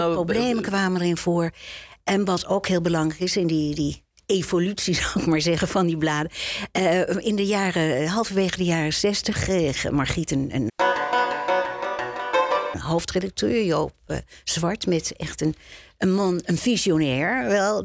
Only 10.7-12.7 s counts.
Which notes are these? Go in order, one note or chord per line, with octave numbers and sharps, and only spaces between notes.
F#3 B3
D3
B3
F#3
D3
F#3 B3
B2
G3 B3
B2
G3 B3
D3 A4 C5
B3 B4 D5
G3